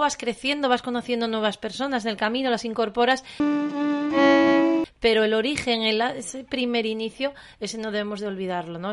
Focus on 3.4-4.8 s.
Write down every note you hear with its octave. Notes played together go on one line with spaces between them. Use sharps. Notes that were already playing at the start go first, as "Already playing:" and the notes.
Already playing: D4
D4
C#4 E4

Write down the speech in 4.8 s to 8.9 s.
pero el origen, el, ese primer inicio, ese no debemos de olvidarlo, ¿no?